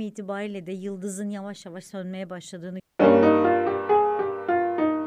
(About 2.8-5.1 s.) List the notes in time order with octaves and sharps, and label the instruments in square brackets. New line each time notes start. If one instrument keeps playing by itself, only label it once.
[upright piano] G2 G3 A#3 C#4
D#4
F4
G4
G#4
G4
F4
D#4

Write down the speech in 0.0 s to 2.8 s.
itibariyle de yıldızın yavaş yavaş sönmeye başladığını